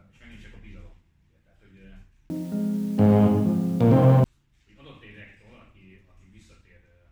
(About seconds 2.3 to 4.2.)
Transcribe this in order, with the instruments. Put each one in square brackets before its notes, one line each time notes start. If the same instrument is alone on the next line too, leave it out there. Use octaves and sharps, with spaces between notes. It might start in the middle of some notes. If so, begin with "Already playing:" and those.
Already playing: [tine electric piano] F3 C4 D#4
G#3
[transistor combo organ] G#2 [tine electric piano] C4
[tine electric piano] F3
[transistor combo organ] A#2
[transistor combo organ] C3 [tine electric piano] D#4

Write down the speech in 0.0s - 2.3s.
És megint csak a bizalom. Ugye, Tehát, hogy, ö,